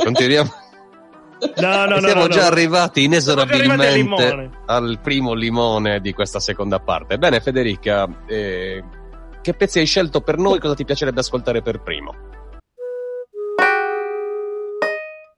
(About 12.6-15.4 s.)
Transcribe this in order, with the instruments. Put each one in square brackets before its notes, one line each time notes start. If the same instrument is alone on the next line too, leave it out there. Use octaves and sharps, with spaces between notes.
[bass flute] B4
G#4
[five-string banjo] F#4 G4
D#5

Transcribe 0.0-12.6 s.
Continuiamo. No, no, no, Siamo no, già no. arrivati inesorabilmente già arrivati al primo limone di questa seconda parte. Bene, Federica, eh, che pezzi hai scelto per noi? Cosa ti piacerebbe ascoltare per primo?